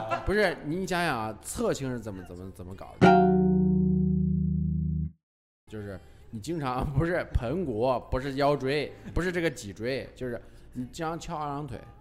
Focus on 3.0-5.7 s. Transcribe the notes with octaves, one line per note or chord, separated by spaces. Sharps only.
D#2 F#3 F#4 F5 G5